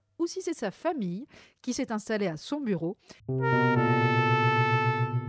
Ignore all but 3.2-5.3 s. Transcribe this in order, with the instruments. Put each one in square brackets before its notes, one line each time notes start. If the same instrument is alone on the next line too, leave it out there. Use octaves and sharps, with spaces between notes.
[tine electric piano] C3
[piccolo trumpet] A#4
[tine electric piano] B2
[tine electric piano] A#2 [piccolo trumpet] A4